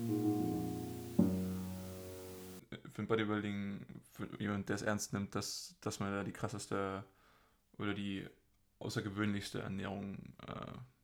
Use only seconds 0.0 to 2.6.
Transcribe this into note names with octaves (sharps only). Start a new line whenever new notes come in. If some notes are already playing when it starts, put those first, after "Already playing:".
Already playing: A#2
G#2
G#2
F2
F2
F#2